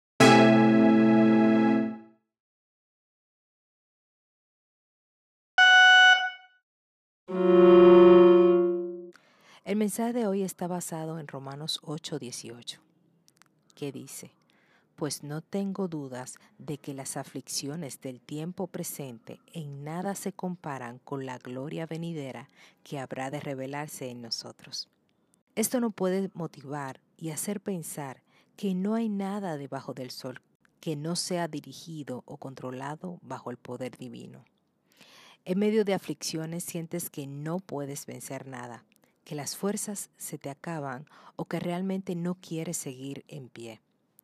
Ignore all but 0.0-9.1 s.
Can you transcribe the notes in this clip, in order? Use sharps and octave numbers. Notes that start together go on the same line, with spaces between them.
A2 C3 A4 E5 G5 G#5
F#5
F#3 F4